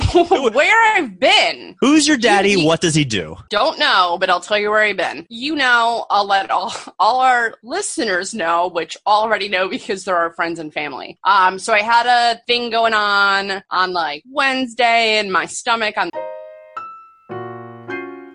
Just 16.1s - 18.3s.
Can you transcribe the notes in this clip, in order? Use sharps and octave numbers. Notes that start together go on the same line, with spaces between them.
C5 D#5 A#5
E6
A#2 F#4
C#4 F4 F#4 G6 C7 D#7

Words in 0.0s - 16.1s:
Where I've been. Who's your daddy? You- What does he do? Don't know, but I'll tell you where I've been. You know, I'll let all all our listeners know, which already know because they're our friends and family. Um, so I had a thing going on on like Wednesday, and my stomach on